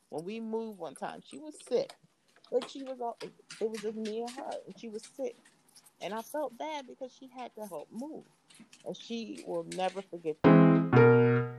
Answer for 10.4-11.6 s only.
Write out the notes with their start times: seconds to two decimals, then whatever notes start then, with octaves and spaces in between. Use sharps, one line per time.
10.44 E3 G#3 C4
10.93 B2 A#4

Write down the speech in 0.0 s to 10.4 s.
when we moved one time. She was sick, but she was all it was just me and her, and she was sick, and I felt bad because she had to help move, and she will never forget